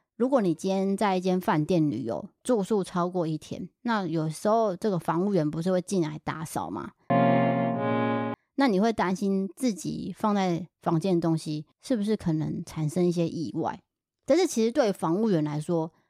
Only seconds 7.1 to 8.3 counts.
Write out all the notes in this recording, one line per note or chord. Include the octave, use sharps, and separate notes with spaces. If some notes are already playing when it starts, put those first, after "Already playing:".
Already playing: C3 F3 A#3 C#4 F4
A#2 G#3 C#4